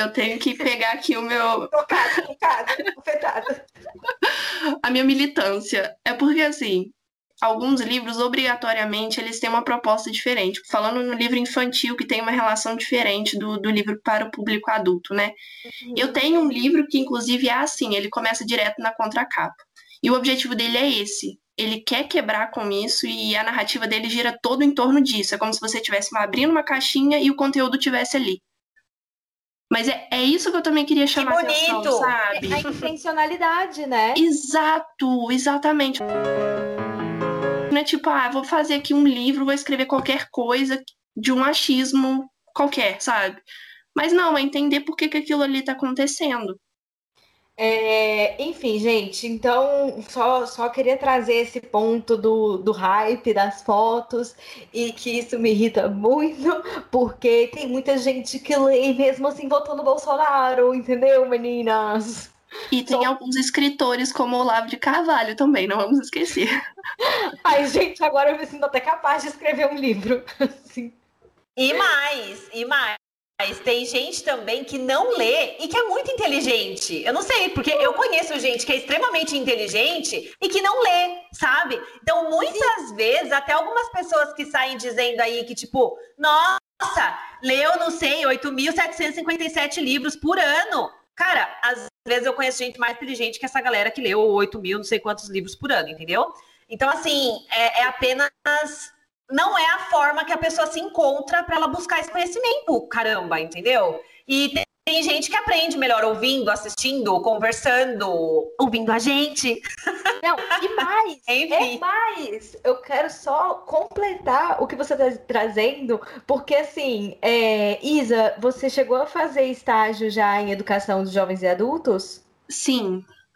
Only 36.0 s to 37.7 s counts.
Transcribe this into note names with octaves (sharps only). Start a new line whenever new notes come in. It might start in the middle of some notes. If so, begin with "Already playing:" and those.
Already playing: G#3 F#5
E5
C#3
C#5
G#3 D#5
G#3 C#5
A2
E3
C#3 C5
C#3 C#5